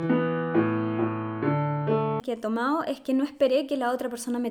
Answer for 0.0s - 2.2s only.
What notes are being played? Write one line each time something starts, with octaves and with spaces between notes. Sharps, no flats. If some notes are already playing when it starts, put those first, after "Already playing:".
Already playing: E3
B3
A2
A2
D3
A3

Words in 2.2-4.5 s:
que he tomado es que no esperé que la otra persona me